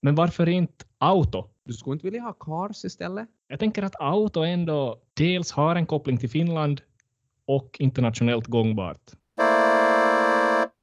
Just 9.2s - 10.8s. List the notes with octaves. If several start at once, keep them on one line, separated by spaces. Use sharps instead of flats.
A3 A#3 E4 C5 D5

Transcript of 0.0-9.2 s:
Men varför inte auto? Du skulle inte vilja ha Cars istället? Jag tänker att auto ändå dels har en koppling till Finland och internationellt gångbart.